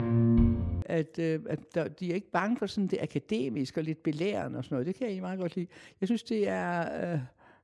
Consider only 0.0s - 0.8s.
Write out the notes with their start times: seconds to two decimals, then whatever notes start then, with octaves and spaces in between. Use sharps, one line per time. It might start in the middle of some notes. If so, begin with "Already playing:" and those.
Already playing: A#2
0.37 F2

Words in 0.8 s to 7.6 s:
at, øh, at der, de er ikke bange for sådan det akademiske og lidt belærende og sådan noget. Det kan jeg egentlig meget godt lide. Jeg synes, det er, øh,